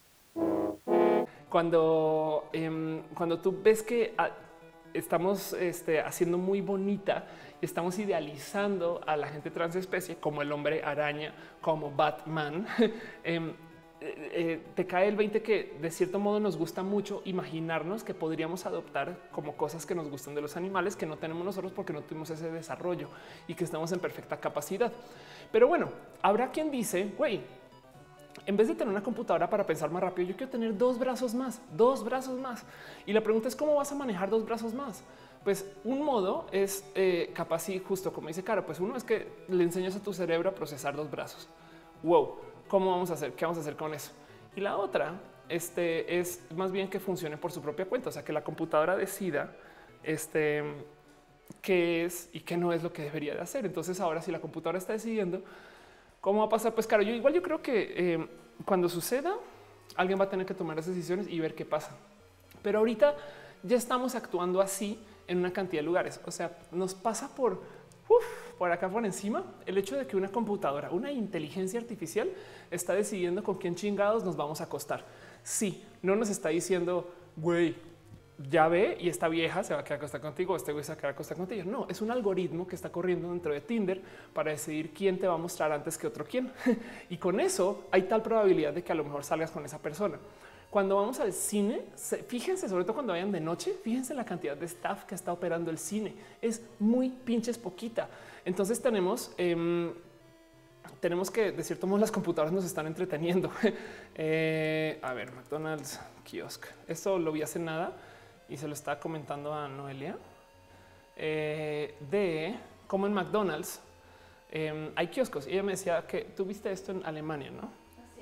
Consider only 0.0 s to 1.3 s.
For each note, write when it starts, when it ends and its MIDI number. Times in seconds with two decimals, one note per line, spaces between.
0.36 0.69 39
0.36 0.69 44
0.36 0.69 64
0.88 1.20 53
0.88 1.20 56
0.88 1.20 57
0.88 1.20 59
0.88 1.20 65